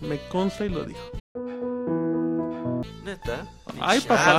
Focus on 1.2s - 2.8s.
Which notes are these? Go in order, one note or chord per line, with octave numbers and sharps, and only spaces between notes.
B3
B3
E3
B3
E4
B2